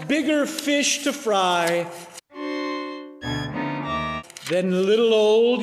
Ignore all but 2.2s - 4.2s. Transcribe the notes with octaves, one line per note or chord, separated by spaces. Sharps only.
D4 F#4 C5 C6
D2 B2 A3 G#6 A6
D3 F3 A3 B3 C#4 D#4
D#2 E5 A#5 D6